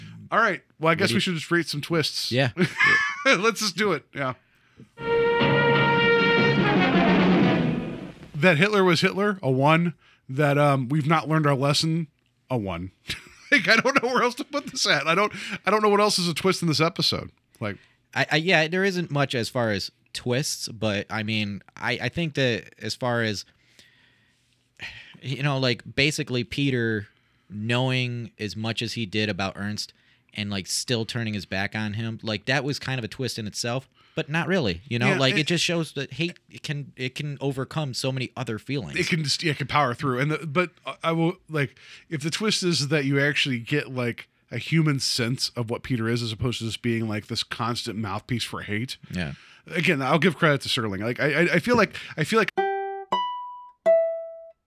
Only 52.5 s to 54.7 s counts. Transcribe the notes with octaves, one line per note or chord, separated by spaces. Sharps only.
G4
B5
E5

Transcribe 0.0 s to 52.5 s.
all right. Well, I guess we should just rate some twists. Yeah. Let's just do it. Yeah. That Hitler was Hitler, a one. That um, we've not learned our lesson, a one. like I don't know where else to put this at. I don't. I don't know what else is a twist in this episode. Like I, I yeah, there isn't much as far as twists, but I mean, I I think that as far as you know, like basically Peter knowing as much as he did about Ernst and like still turning his back on him, like that was kind of a twist in itself, but not really. You know, Yeah, like it, it- just shows that hate it can it can overcome so many other feelings. it can just yeah, it can power through. And the, but I will like if the twist is that you actually get like a human sense of what Peter is, as opposed to just being like this constant mouthpiece for hate. yeah. again i'll give credit to Serling like I, I i feel like i feel like